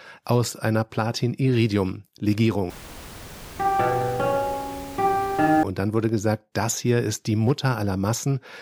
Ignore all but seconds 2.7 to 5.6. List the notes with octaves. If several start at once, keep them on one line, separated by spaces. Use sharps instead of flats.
G4
B2
C#4
G4
D#3